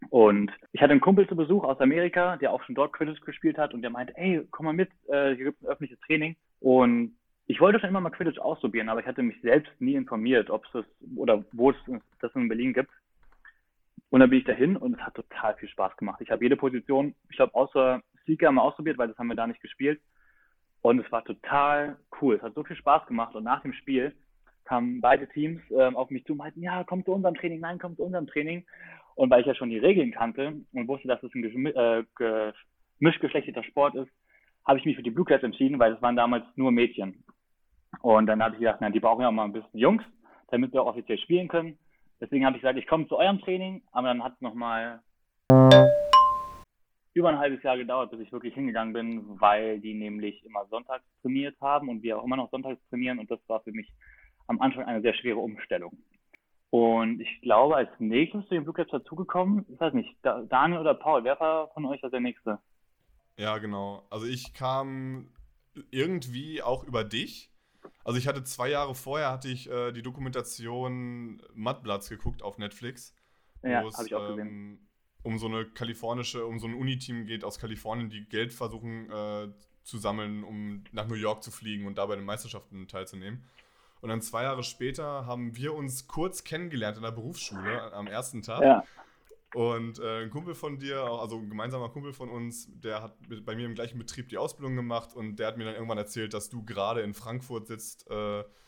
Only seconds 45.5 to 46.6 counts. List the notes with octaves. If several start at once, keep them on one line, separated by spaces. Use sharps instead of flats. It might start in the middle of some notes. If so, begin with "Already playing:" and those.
Already playing: C3
D5
C6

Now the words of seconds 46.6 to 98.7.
über ein halbes Jahr gedauert, bis ich wirklich hingegangen bin, weil die nämlich immer sonntags trainiert haben und wir auch immer noch sonntags trainieren und das war für mich am Anfang eine sehr schwere Umstellung. Und ich glaube, als nächstes zu den Blue Caps dazugekommen, ich weiß nicht, Da- Daniel oder Paul, wer war von euch als der Nächste? Ja, genau. Also ich kam irgendwie auch über dich. Also ich hatte zwei Jahre vorher hatte ich äh, die Dokumentation Mudbloods geguckt auf Netflix. Ja, wo es, habe ich auch gesehen. ähm, um so eine kalifornische, um so ein Uniteam geht aus Kalifornien, die Geld versuchen äh, zu sammeln, um nach New York zu fliegen und da bei den Meisterschaften teilzunehmen. Und dann zwei Jahre später haben wir uns kurz kennengelernt in der Berufsschule am ersten Tag. Ja. Und äh, ein Kumpel von dir, also ein gemeinsamer Kumpel von uns, der hat bei mir im gleichen Betrieb die Ausbildung gemacht und der hat mir dann irgendwann erzählt, dass du gerade in Frankfurt sitzt äh,